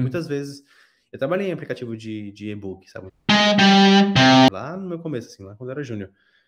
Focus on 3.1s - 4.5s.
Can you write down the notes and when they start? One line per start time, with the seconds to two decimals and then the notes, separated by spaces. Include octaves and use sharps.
3.29 G#3
3.59 G3
4.16 C3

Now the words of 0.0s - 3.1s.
muitas vezes. Eu trabalhei em aplicativo de, de e-book, sabe?